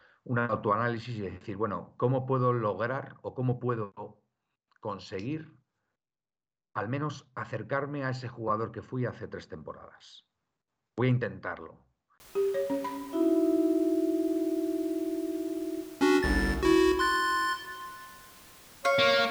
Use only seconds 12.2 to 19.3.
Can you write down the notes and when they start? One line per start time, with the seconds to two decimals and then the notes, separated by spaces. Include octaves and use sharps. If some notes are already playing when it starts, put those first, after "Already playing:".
12.35 G4
12.54 C#5
12.70 C#4
12.84 B5
13.13 D#4 E4 F#4 E5
16.01 C#4 D4 F#4
16.23 G1 C2 A6
16.63 E4 F#4
16.99 C6 F#6 A6
18.85 C#5 F5 C#6
18.99 A#3